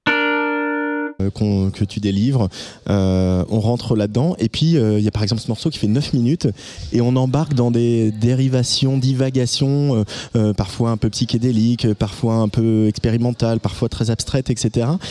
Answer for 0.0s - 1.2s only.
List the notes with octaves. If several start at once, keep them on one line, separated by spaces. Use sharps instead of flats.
D4 A#4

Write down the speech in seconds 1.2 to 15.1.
que tu délivres. On rentre là-dedans. Et puis, il y a par exemple ce morceau qui fait 9 minutes et on embarque dans des dérivations, divagations, parfois un peu psychédéliques, parfois un peu expérimentales, parfois très abstraites, etc.